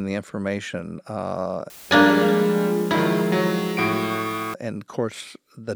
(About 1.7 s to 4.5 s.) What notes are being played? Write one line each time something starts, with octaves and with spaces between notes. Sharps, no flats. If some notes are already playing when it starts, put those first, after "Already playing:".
F3 G3 G#3 A#3 D4 G#5
D#3 F#3 E4
F#3
A2 F#4 D7